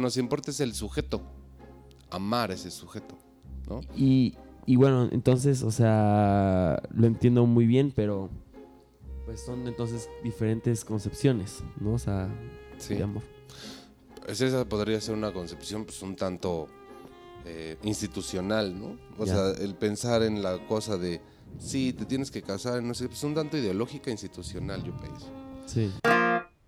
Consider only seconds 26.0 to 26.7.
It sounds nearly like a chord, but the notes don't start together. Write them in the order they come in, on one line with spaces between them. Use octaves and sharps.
A#3 F3 F4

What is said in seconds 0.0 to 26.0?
nos importa es el sujeto. Amar a ese sujeto. ¿No? Y, y bueno, entonces, o sea, lo entiendo muy bien, pero pues son entonces diferentes concepciones, ¿no? O sea, Sí. de amor. Esa podría ser una concepción pues un tanto eh, institucional, ¿no? O sea, el pensar en la cosa de, sí, te tienes que casar, no sé, pues un tanto ideológica institucional, yo pienso. Sí.